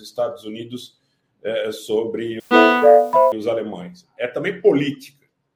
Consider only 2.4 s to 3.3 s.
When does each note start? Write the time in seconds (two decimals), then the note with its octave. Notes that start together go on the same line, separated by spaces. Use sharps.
2.51 B3 E4 A4 C5 E5
2.82 A4 D5 F5
3.13 C5 E5 B5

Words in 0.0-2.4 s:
Estados Unidos é, sobre